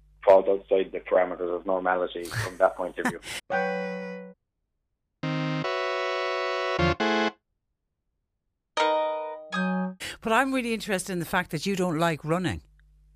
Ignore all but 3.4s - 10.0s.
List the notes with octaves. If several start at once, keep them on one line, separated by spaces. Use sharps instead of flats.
F#3 B4 C#5 F#5 G5
D#3 C4
F#4 B4 C#5 E5
E2 D3 F3 F4 C5 C#5
A3 E4 G#4 C5 F#5
D#3 A#4 B4 D#5
F#3 G#5 D#6 G6